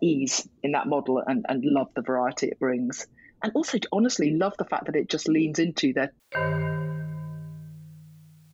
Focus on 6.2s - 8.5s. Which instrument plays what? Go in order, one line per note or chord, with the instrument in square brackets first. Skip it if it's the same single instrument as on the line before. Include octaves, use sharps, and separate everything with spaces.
[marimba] G2 D#3 C5 C#5